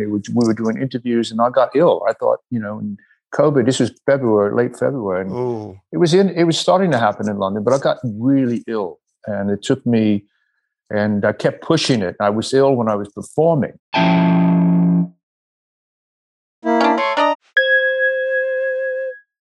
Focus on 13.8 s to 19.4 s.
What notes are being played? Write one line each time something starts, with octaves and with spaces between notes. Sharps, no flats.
F3 C#4 E4 E5 G5 A5
A#3 E4
C#4 D4
A3 C#5 C6
D4 D5 D#5 A#5
C5 G#6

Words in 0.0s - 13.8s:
would, we were doing interviews, and I got ill. I thought, you know, and COVID. This was February, late February, and Oh, it was in. It was starting to happen in London, but I got really ill, and it took me. And I kept pushing it. I was ill when I was performing.